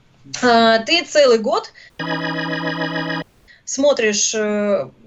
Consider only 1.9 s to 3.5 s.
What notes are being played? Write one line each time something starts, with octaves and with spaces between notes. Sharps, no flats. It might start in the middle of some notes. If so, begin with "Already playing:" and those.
E3 C#4 D#4 D#5 B5 G#6